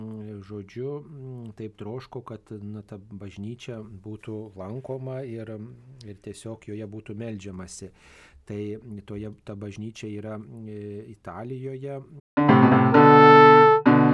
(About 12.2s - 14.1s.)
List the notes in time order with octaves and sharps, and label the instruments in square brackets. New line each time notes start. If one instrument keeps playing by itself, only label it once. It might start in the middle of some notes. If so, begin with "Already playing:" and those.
[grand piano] D3
A2 C3
B2
A2 C3
[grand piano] B2 D3 [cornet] A4
[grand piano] B2 D3